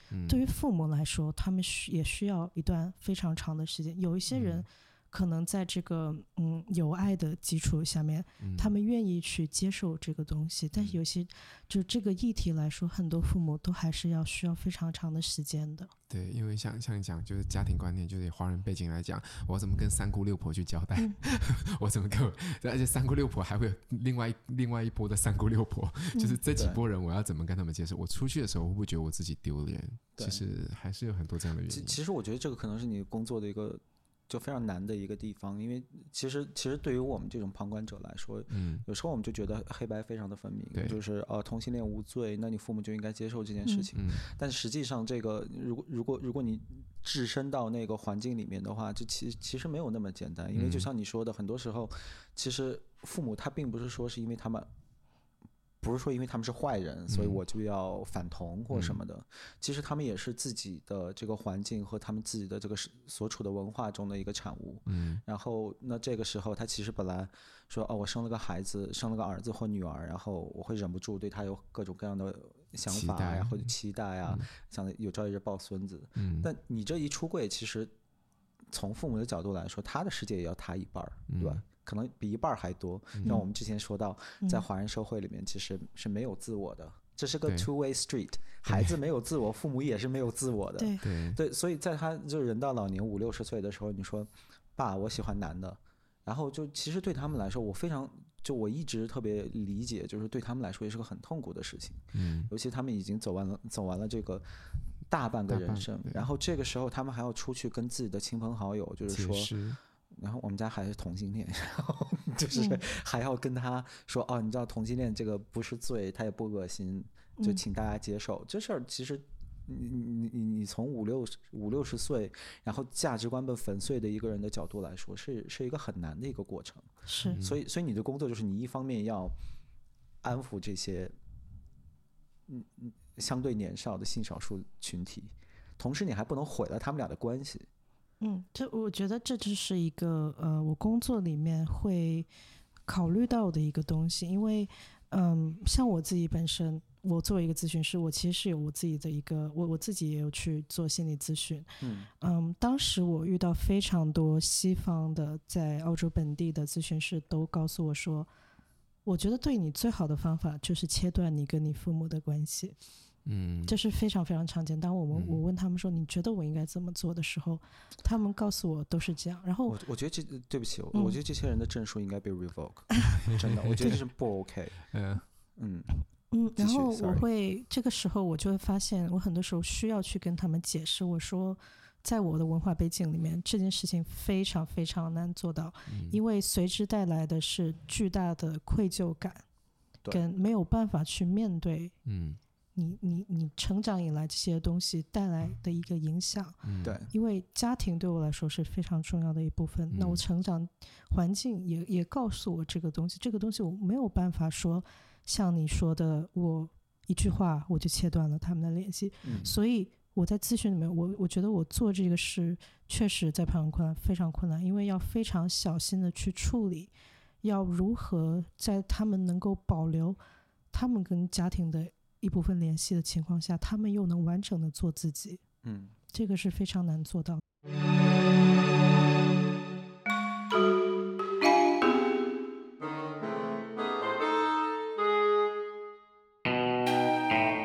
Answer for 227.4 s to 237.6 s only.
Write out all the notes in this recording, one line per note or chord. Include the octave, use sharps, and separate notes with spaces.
D3 F#3 A5 D#6
G#3 C#6
G3 F#4 A4 B5
G4
D4 F4 D#5 F5 G#5 B5
B3 C4 E4 G4 G#4
D3 D#3 C#4
C3 E3 G#3 A3
A3 B3 C#4 D#4 G4 G#4
A2 C5
D#4 A4
G#3 G#4
B2
D#4 G5
A2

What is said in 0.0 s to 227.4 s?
嗯、对于父母来说，他们需也需要一段非常长的时间。有一些人。嗯可能在这个嗯有爱的基础下面，嗯、他们愿意去接受这个东西，嗯、但是有些就这个议题来说，很多父母都还是要需要非常长的时间的。对，因为像像你讲，就是家庭观念，就是华人背景来讲，我怎么跟三姑六婆去交代？嗯、我怎么跟？而且三姑六婆还会有另外另外一波的三姑六婆，嗯、就是这几波人，我要怎么跟他们接受？我出去的时候，会不会觉得我自己丢脸？其实还是有很多这样的原因。其实我觉得这个可能是你工作的一个。就非常难的一个地方，因为其实其实对于我们这种旁观者来说，嗯，有时候我们就觉得黑白非常的分明，对就是呃同性恋无罪，那你父母就应该接受这件事情。嗯，但实际上，这个如果如果如果你置身到那个环境里面的话，就其其实没有那么简单，因为就像你说的，很多时候其实父母他并不是说是因为他们。不是说因为他们是坏人，所以我就要反同或什么的。嗯、其实他们也是自己的这个环境和他们自己的这个所处的文化中的一个产物。嗯。然后，那这个时候他其实本来说哦，我生了个孩子，生了个儿子或女儿，然后我会忍不住对他有各种各样的想法呀，或者期待啊，嗯、想有朝一日抱孙子。嗯。但你这一出柜，其实从父母的角度来说，他的世界也要塌一半儿，对吧？嗯可能比一半还多。像我们之前说到，在华人社会里面，其实是没有自我的，嗯、这是个 two way street。孩子没有自我，父母也是没有自我的。对对，对，所以在他就是人到老年五六十岁的时候，你说爸，我喜欢男的。然后就其实对他们来说，我非常就我一直特别理解，就是对他们来说也是个很痛苦的事情。嗯，尤其他们已经走完了走完了这个大半个人生，然后这个时候他们还要出去跟自己的亲朋好友，就是说，然后我们家还是同性恋， 然后就是还要跟他说、嗯、哦，你知道同性恋这个不是罪，他也不恶心，就请大家接受。嗯、这事儿其实。你你你你从五六十五六十岁，然后价值观被粉碎的一个人的角度来说，是是一个很难的一个过程。是，所以所以你的工作就是你一方面要安抚这些嗯嗯相对年少的性少数群体，同时你还不能毁了他们俩的关系。嗯，这我觉得这就是一个呃，我工作里面会考虑到的一个东西，因为嗯，像我自己本身。我作为一个咨询师，我其实是有我自己的一个，我我自己也有去做心理咨询。嗯嗯，当时我遇到非常多西方的在澳洲本地的咨询师，都告诉我说，我觉得对你最好的方法就是切断你跟你父母的关系。嗯，这是非常非常常见。当我们我问他们说，你觉得我应该怎么做的时候，他们告诉我都是这样。然后我我觉得这对不起，我觉得这些人的证书应该被 revoke，真的， 我觉得这是不 OK。嗯嗯。嗯，然后我会这个时候我就会发现，我很多时候需要去跟他们解释，我说，在我的文化背景里面，这件事情非常非常难做到，嗯、因为随之带来的是巨大的愧疚感，跟没有办法去面对，嗯，你你你成长以来这些东西带来的一个影响，对、嗯，因为家庭对我来说是非常重要的一部分，嗯、那我成长环境也也告诉我这个东西，这个东西我没有办法说。像你说的，我一句话我就切断了他们的联系，嗯、所以我在咨询里面，我我觉得我做这个事确实在旁人看来非常困难，因为要非常小心的去处理，要如何在他们能够保留他们跟家庭的一部分联系的情况下，他们又能完整的做自己，嗯，这个是非常难做到。